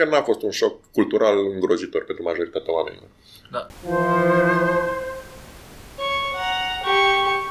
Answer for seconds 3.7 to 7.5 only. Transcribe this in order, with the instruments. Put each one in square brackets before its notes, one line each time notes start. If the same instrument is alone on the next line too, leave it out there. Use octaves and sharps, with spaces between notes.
[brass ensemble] E3 F3 [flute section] C5
[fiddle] C#5 C#6
F#5 A#5
G4 C#6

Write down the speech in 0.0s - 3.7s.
n-a fost un șoc cultural îngrozitor pentru majoritatea oamenilor. Da,